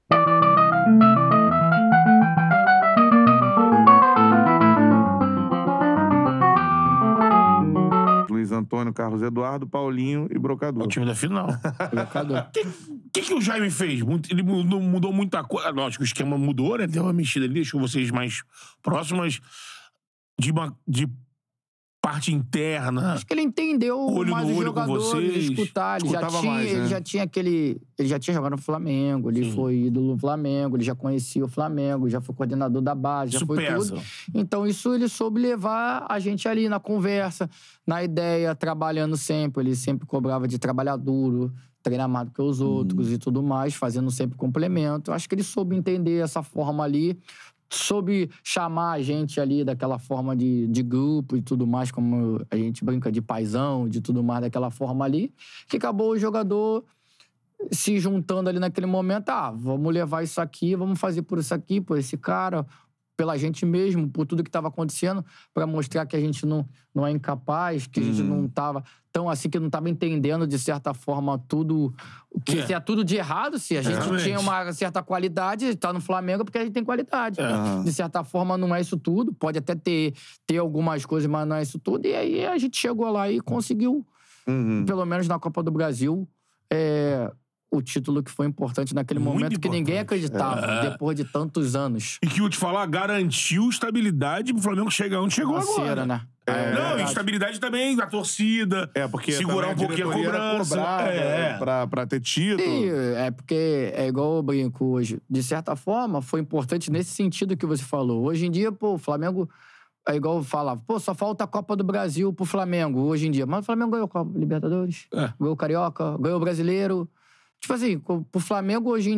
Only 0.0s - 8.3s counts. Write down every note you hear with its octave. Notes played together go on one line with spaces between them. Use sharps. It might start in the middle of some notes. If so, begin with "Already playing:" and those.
E3 D5
E3 D5
C2 D5
E3 D#5
C2 F5
A3
C3 E5
E3 D5
A3 D#5
E2 E5
E3
A3 F5
E3 F#5
A3 F#5
E3 G5
E3 G5
G3 F5
G3 F#5
G3 E5
A#3 D#5
A#3 D5
B2 D#5
G3 D5
A#3 A4
A2 G#4
B3 C#5
B3 C5
A2 A4
B3 F4
E3 E4
A2 E4
A2 D4
F3 C#4
G2
G2 C4
F3
F3 C4
F3 C#4
F3 D4
G2 D#4
C3 D4
C3 C4
F3 F#4
E2 G4
E2
C3
A3
A3
A4
F#3 G#4
G2
D#3
F#3
F#3 A4
D#5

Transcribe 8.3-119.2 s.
Luiz Antônio, Carlos Eduardo, Paulinho e É Brocador. o time da final. Brocador. O que, que, que o Jaime fez? Ele mudou, mudou muita coisa. Lógico, o esquema mudou, né? Deu uma mexida ali, deixou vocês mais próximas de, uma, de parte interna. Acho que ele entendeu Olho mais no os jogadores, vocês. escutar. Ele já, tinha, mais, ele né? já tinha aquele. Ele já tinha jogado no Flamengo, ele Sim. foi ídolo no Flamengo, ele já conhecia o Flamengo, já foi coordenador da base, já Isso foi pesa. tudo. Então, isso ele soube levar a gente ali na conversa, na ideia, trabalhando sempre. Ele sempre cobrava de trabalhar duro, treinar mais do que os outros e tudo mais, fazendo sempre complemento. Acho que ele soube entender essa forma ali, soube chamar a gente ali daquela forma de, de grupo e tudo mais, como a gente brinca de paisão, de tudo mais daquela forma ali, que acabou o jogador se juntando ali naquele momento, ah, vamos levar isso aqui, vamos fazer por isso aqui, por esse cara, pela gente mesmo, por tudo que estava acontecendo, para mostrar que a gente não, não é incapaz, que a gente não estava tão assim, que não estava entendendo de certa forma tudo, que É. se é tudo de errado, se a gente tinha uma certa qualidade, tá no Flamengo porque a gente tem qualidade. É. De certa forma não é isso tudo, pode até ter, ter algumas coisas, mas não é isso tudo. E aí a gente chegou lá e conseguiu Uhum. pelo menos na Copa do Brasil, é, o título que foi importante naquele Muito momento que ninguém importante. acreditava, É. depois de tantos anos. E que eu te falar, garantiu estabilidade pro Flamengo chegar onde chegou Financeira, agora. né? É. Não, verdade. estabilidade também da torcida. É, porque Segurar um pouquinho a diretoria era cobrança. cobrada É. pra, pra ter título. E é porque é igual eu brinco hoje. De certa forma, foi importante nesse sentido que você falou. Hoje em dia, pô, o Flamengo. É igual eu falava, pô, só falta a Copa do Brasil pro Flamengo hoje em dia. Mas o Flamengo ganhou a Copa Libertadores, É. ganhou o Carioca, ganhou o Brasileiro. Tipo assim, pro Flamengo hoje em